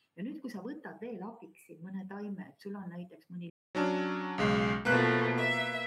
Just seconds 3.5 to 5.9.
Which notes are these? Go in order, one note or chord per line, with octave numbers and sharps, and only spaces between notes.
F#3 C#4 D4
B1 C#3 G#3
B2 F3 A3 A#3 B4 F#6
E5